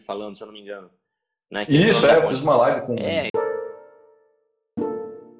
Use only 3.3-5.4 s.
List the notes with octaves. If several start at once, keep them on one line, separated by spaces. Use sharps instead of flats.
A4 A#4 C5 D5
A#3 D4 E4 F4 A4